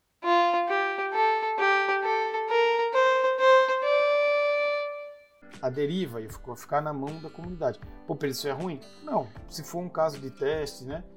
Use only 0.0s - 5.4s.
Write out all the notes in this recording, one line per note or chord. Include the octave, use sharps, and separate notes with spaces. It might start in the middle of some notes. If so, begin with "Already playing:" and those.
F4
G4
A4
G4
A4
A#4
C5
C5
D5